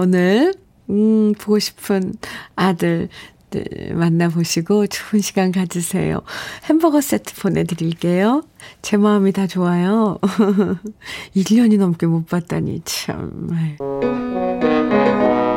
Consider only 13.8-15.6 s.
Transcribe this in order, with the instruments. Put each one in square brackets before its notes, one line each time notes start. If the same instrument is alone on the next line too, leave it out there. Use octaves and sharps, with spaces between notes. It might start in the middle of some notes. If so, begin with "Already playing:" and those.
Already playing: [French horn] C#3
[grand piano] B3
[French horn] F#3
[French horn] D#3 [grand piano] B3
[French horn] C#3 [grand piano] G#3
[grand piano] B3
[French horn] B2 [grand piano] D#4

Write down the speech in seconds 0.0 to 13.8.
오늘, 음, 보고 싶은 아들, 네, 만나보시고 좋은 시간 가지세요. 햄버거 세트 보내드릴게요. 제 마음이 다 좋아요. 1년이 넘게 못 봤다니, 참.